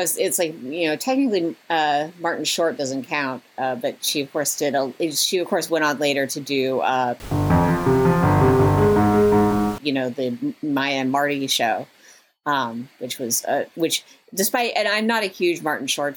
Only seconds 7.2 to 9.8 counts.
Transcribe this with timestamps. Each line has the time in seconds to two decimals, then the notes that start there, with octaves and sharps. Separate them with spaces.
7.31 G1
7.50 F2
7.68 F3
7.86 C3
8.05 F3
8.23 G1
8.41 C3
8.59 G1
8.77 G#3
8.96 G#2
9.14 G#3
9.32 G#2
9.51 G#2